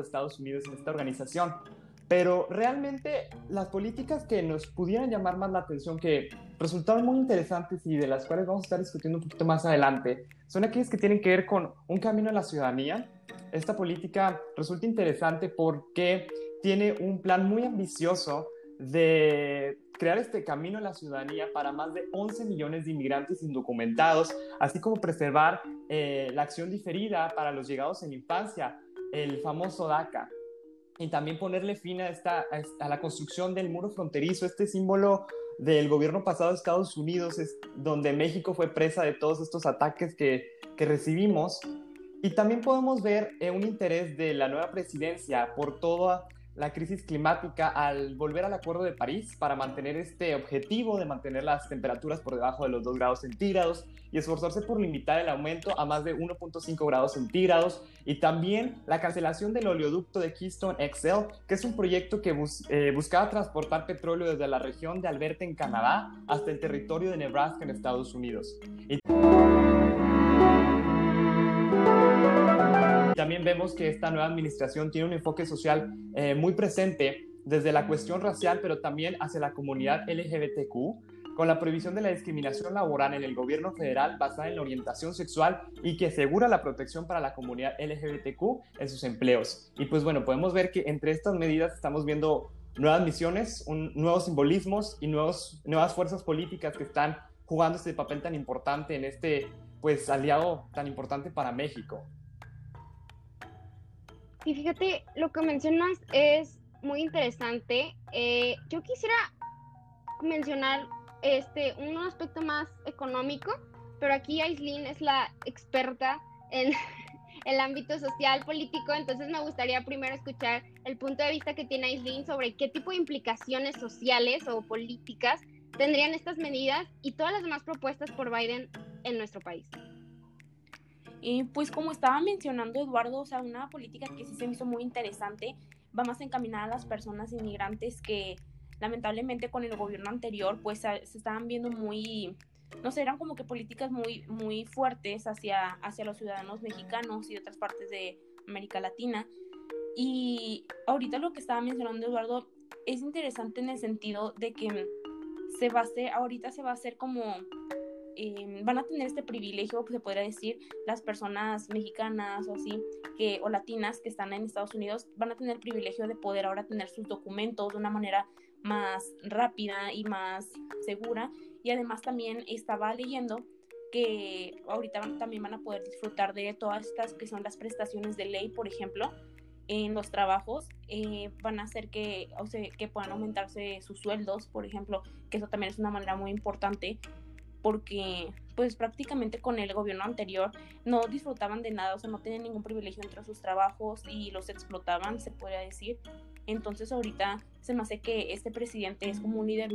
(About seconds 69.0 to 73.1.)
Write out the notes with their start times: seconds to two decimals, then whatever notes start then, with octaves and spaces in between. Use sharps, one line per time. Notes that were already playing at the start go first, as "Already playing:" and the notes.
69.09 D2 D3 G3 D4 E4
69.23 E4
69.32 F#4
69.39 E4
69.97 D2 D3 G3 C#4 E4
70.40 F#4
70.84 E3 A3 E4
71.71 G3 B3 E4 G4
71.86 A4
72.01 B4
72.24 C#5
72.37 D5
72.48 E5
72.59 C#3 F#3 B3 F#5
72.74 G5
72.82 E5
72.89 F#5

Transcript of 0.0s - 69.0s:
de Estados Unidos en esta organización. Pero realmente las políticas que nos pudieran llamar más la atención, que resultaron muy interesantes y de las cuales vamos a estar discutiendo un poquito más adelante, son aquellas que tienen que ver con un camino a la ciudadanía. Esta política resulta interesante porque tiene un plan muy ambicioso de crear este camino a la ciudadanía para más de 11 millones de inmigrantes indocumentados, así como preservar eh, la acción diferida para los llegados en infancia, el famoso DACA y también ponerle fin a, esta, a, la construcción del muro fronterizo, este símbolo del gobierno pasado de Estados Unidos, es donde México fue presa de todos estos ataques que, que recibimos. Y también podemos ver eh, un interés de la nueva presidencia por toda la crisis climática al volver al Acuerdo de París para mantener este objetivo de mantener las temperaturas por debajo de los 2 grados centígrados y esforzarse por limitar el aumento a más de 1.5 grados centígrados y también la cancelación del oleoducto de Keystone XL, que es un proyecto que eh, buscaba transportar petróleo desde la región de Alberta en Canadá hasta el territorio de Nebraska en Estados Unidos. Y